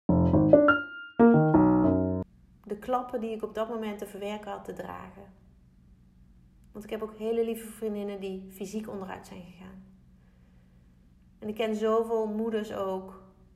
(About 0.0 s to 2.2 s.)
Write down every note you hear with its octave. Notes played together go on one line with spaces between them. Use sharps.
F1
G#1
D4
F6
A#3
D#3
B1
F#2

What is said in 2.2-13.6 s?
de klappen die ik op dat moment te verwerken had te dragen. Want ik heb ook hele lieve vriendinnen die fysiek onderuit zijn gegaan. En ik ken zoveel moeders ook